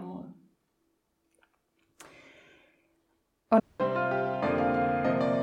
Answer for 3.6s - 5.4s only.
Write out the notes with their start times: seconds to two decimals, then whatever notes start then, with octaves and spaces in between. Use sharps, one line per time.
3.80 C3 G3 C4 C5
3.95 F4
4.11 G4
4.42 F2 D3 F3 A#3 D5
4.58 F5
4.74 F5
5.04 C3 F3 A#3 D#5
5.21 D5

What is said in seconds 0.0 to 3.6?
område? Og